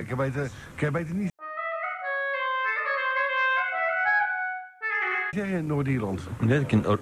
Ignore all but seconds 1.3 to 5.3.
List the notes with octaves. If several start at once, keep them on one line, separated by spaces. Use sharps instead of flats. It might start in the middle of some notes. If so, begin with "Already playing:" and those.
D#5
E5
D#5
F#5
C#5
C5
A4
D#5
C#5
C5
C5
C#5
C5
F#5
E5
F#5
G#5
F#5
A4
G#4
F#4
G#4